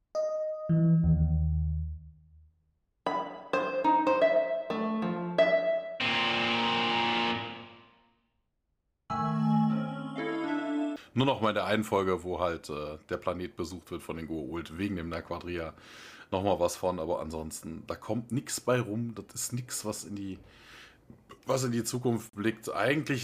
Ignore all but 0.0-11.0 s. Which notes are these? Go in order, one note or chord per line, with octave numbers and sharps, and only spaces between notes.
D#5
E3
D#2
B5
C5
D#4
C5
E5
A3
F3
E5
A#2 C4
D#3 A3 G#5 E6 F#7
C4 C#4
E4 A4 D#5 F5
D4 E5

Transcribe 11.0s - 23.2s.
nur noch mal in der einen Folge, wo halt äh, der Planet besucht wird von den Goa'uld, wegen dem Naquadria nochmal was von. Aber ansonsten, da kommt nichts bei rum. Das ist nichts, was in die was in die Zukunft blickt. Eigentlich